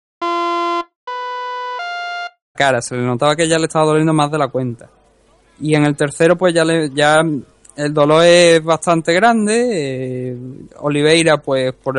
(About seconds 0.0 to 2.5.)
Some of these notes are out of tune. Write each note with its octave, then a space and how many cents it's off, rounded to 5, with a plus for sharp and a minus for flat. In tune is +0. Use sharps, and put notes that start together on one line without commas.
F4 -30
B4 +10
F5 +5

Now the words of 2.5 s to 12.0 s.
cara, se le notaba que ya le estaba doliendo más de la cuenta. Y en el tercero, pues ya le, ya el dolor es bastante grande. eh, Oliveira, pues por